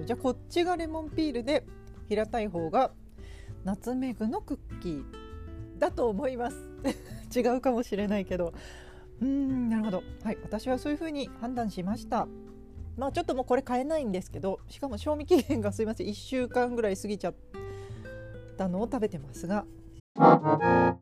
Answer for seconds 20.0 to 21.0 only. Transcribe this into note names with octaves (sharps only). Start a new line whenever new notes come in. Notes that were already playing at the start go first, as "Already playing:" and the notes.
D#3 E3 F#3 A#3 C4 C#4
A2 D3 D#3 D#4
F2 A#2 F3 A#4 G#5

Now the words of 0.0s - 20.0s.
じゃあこっちがレモンピールで平たい方がナツメグのクッキーだと思います。違うかもしれないけど。うんなるほど。はい私はそういうふうに判断しました。まあちょっともうこれ買えないんですけどしかも賞味期限がすいません。1週間ぐらい過ぎちゃっ たのを食べてますが。